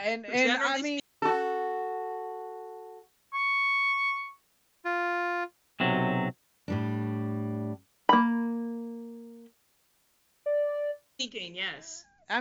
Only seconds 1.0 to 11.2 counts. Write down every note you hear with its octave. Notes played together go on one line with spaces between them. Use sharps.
F#4 A4
C#6
F4
B1 C3 F#3
A2 G3 D4
A#3 B5
D5